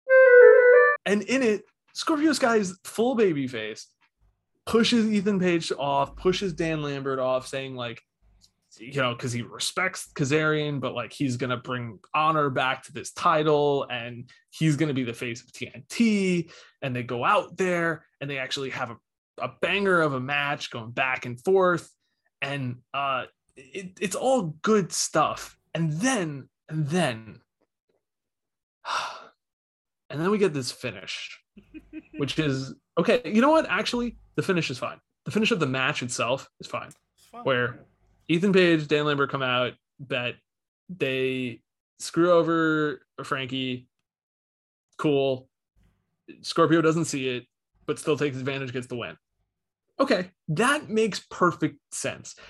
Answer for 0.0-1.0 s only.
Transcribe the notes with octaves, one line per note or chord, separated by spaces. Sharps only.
C5
B4
A4
C5
B4
D5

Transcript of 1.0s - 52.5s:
And in it, Scorpio Sky is full baby face pushes Ethan Page off, pushes Dan Lambert off, saying like you know, because he respects Kazarian, but like he's gonna bring honor back to this title, and he's gonna be the face of TNT. And they go out there and they actually have a, a banger of a match going back and forth, and uh, it, it's all good stuff. And then, and then, and then we get this finish, which is okay. You know what? Actually, the finish is fine. The finish of the match itself is fine. It's fun. Where Ethan Page, Dan Lambert come out, bet they screw over Frankie. Cool. Scorpio doesn't see it, but still takes advantage, gets the win. Okay, that makes perfect sense.